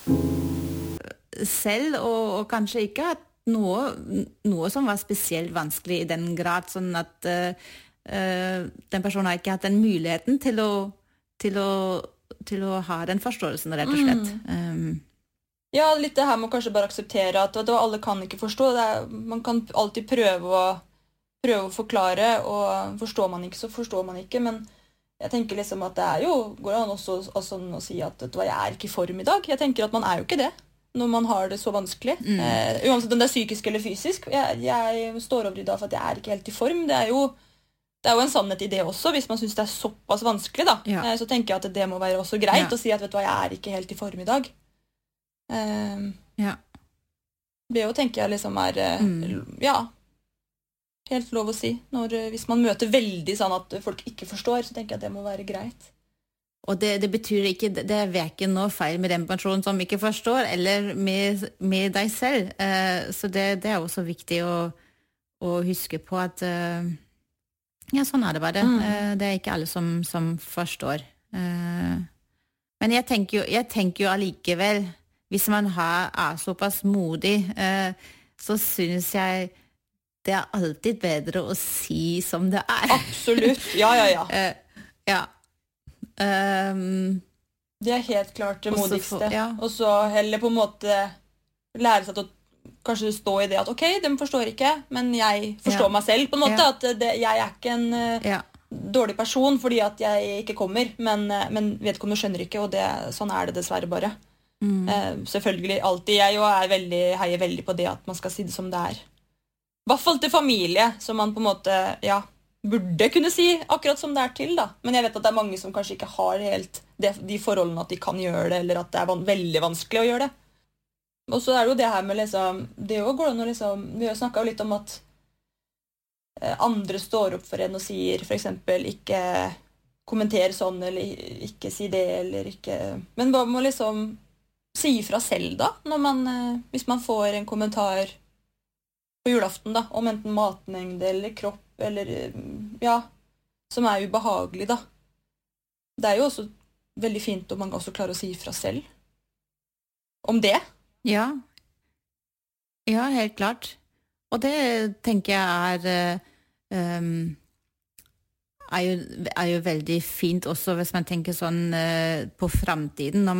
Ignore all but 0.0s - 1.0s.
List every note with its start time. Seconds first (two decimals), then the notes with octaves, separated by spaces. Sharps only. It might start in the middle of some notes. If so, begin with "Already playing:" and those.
0.07 F2 C#3 E3 C4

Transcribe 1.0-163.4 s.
selv, og, og kanskje ikke hatt noe, noe, som var spesielt vanskelig i den grad, sånn at uh, den personen har ikke hatt den muligheten til å, til å, til å ha den forståelsen, rett og slett. Mm. Um, ja, litt det her med å kanskje bare akseptere at, at alle kan ikke forstå. Er, man kan alltid prøve å, prøve å forklare, og forstår man ikke, så forstår man ikke. Men jeg tenker liksom at det er jo, går an også, også å si at jeg er ikke i form i dag. Jeg tenker at man er jo ikke det når man har det så vanskelig. Mm. Uh, uansett om det er psykisk eller fysisk. Jeg, jeg, står over i dag for at jeg er ikke helt i form. Det er jo, det er jo en sannhet i det også, hvis man syns det er såpass vanskelig. da. Ja. Uh, så tenker jeg at det må være også greit ja. å si at vet du hva, jeg er ikke helt i form i dag. Uh, ja. Jo tenker jeg liksom er mm. Ja. Helt lov å si. Når, hvis man møter veldig sånn at folk ikke forstår, så tenker jeg at det må være greit. Og det, det, betyr ikke Det er verken noe feil med den personen som ikke forstår, eller med, med deg selv. Uh, så det, det, er også viktig å, å huske på at uh, Ja, sånn er det bare. Mm. Uh, det er ikke alle som, som forstår. men jeg tenker, jo, jeg tenker jo allikevel, hvis man har, er såpass modig, så syns jeg det er alltid bedre å si som det er. Absolutt. Ja, ja, ja. ja. Um, det er helt klart det modigste. Ja. Og så heller på en måte lære seg til å kanskje stå i det at ok, de forstår ikke, men jeg forstår ja. meg selv. på en måte, ja. At det, jeg er ikke en uh, dårlig person fordi at jeg ikke kommer, men, uh, men vedkommende skjønner ikke, og det, sånn er det dessverre bare. Mm. Uh, selvfølgelig alltid. Jeg og er veldig, heier veldig på det at man skal si det som det er. I hvert fall til familie, så man på en måte ja, burde kunne si akkurat som det er til. da. Men jeg vet at det er mange som kanskje ikke har helt det, de forholdene at de kan gjøre det, eller at det er van veldig vanskelig å gjøre det. Og så er det jo det her med liksom det går an å liksom, Vi har snakka litt om at eh, andre står opp for en og sier f.eks. ikke kommenter sånn, eller ikke si det, eller ikke Men hva med å liksom si ifra selv, da? Man, eh, hvis man får en kommentar på julaften da, om enten matmengde eller kropp eller Ja, som er ubehagelig, da. Det er jo også veldig fint om man også klarer å si ifra selv om det. Ja. Ja, helt klart. Og det tenker jeg er um, er, jo, er jo, veldig fint også hvis man tenker sånn uh, på framtiden, når